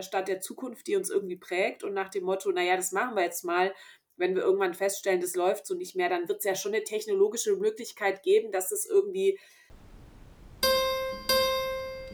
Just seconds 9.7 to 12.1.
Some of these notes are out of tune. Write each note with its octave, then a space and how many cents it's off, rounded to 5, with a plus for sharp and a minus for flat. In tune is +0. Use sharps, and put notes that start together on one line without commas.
C5 +10
C5 +10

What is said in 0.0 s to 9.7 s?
Stadt der Zukunft, die uns irgendwie prägt und nach dem Motto, naja, das machen wir jetzt mal, wenn wir irgendwann feststellen, das läuft so nicht mehr, dann wird es ja schon eine technologische Möglichkeit geben, dass es irgendwie,